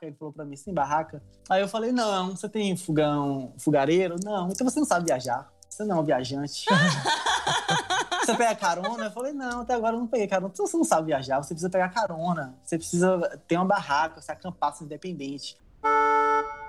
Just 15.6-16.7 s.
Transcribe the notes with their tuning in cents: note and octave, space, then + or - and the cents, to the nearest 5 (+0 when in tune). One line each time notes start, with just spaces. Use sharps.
D4 -15 A4 +0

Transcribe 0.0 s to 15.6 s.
Ele falou pra mim, você tem barraca? Aí eu falei, não, você tem fogão, fogareiro? Não, então você não sabe viajar. Você não é um viajante. Você pega carona? Eu falei, não, até agora eu não peguei carona. Então você não sabe viajar, você precisa pegar carona. Você precisa ter uma barraca, você acampar, ser independente.